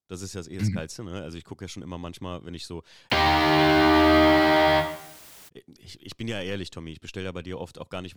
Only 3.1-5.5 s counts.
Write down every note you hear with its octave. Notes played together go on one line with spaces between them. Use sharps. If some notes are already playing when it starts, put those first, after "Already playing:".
D#4 G4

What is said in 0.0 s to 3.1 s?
Das ist ja eh das mhm. Geilste. Ne? Also ich gucke ja schon immer manchmal, wenn ich so,